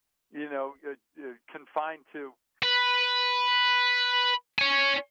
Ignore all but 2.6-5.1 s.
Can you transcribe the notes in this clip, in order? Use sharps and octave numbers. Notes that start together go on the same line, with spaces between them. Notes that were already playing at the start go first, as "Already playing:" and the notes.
B4
C#5 G#5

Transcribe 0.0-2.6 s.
you know, uh, uh, confined to